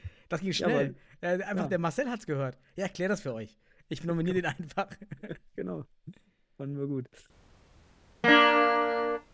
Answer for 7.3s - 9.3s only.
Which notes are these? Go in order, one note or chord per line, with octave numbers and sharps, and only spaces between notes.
A#3 D4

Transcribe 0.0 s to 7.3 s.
Das ging Ja, schnell. äh, einfach ja. der Marcel hat's gehört. Ja, erklär das für euch. Ich nominiere den einfach. Genau. Fanden wir gut.